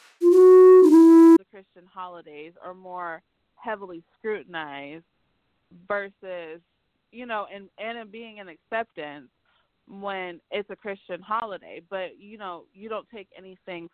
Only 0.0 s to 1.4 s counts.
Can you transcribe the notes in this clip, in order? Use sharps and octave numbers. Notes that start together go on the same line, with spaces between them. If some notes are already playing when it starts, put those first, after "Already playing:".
F4
F#4
D#4
E4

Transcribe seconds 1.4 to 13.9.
the Christian holidays are more heavily scrutinized versus you know and and being an acceptance when it's a Christian holiday but you know you don't take anything